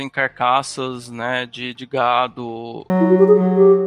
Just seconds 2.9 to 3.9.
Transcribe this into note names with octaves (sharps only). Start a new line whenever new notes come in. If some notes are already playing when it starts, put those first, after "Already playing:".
Already playing: F#3
E4
F#4
G4
G#4
F#3
G4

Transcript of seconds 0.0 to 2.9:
em carcaças né, de, de gado,